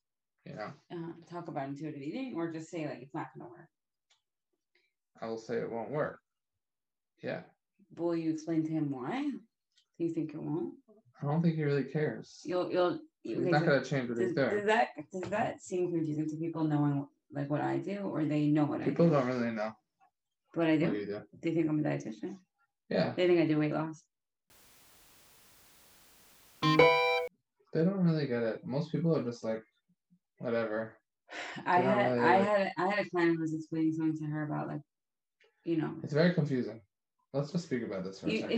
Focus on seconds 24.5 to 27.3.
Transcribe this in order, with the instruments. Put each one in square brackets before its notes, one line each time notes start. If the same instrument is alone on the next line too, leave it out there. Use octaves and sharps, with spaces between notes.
[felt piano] D#3 [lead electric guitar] C4
[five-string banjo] B4 [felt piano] E5 B5 C#7 [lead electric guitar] G5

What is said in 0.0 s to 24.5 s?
you know, uh, talk about intuitive eating, or just say like it's not gonna work. I will say it won't work. Yeah. Will you explain to him why? Do you think it won't? I don't think he really cares. You'll you'll he's not gonna change what does, he's doing. Does that does that seem confusing to people knowing like what I do, or they know what people I do? People don't really know. What I do? What do you do? They think I'm a dietitian. Yeah. They think I do weight loss.